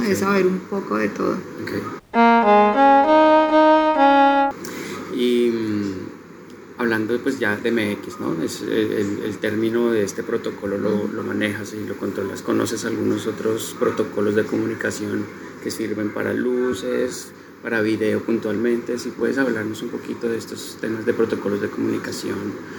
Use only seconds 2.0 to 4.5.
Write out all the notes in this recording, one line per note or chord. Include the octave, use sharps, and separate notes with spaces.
A#3
G#3
C#4
D#4
D#4
C#4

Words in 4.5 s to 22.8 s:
Y mm, hablando pues ya de MX, ¿no? Es el, el, término de este protocolo lo, lo, manejas y lo controlas. ¿Conoces algunos otros protocolos de comunicación que sirven para luces, para video puntualmente? Si puedes hablarnos un poquito de estos temas de protocolos de comunicación,